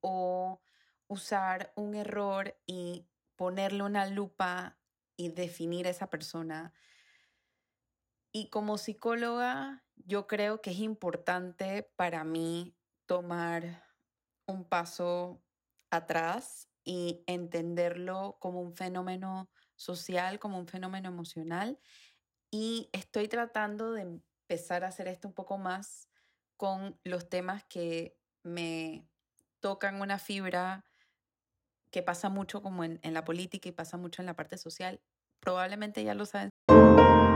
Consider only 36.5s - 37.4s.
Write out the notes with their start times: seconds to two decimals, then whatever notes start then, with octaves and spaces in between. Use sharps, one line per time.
36.69 F1 D#2 D#3 A3 C5
36.98 A#4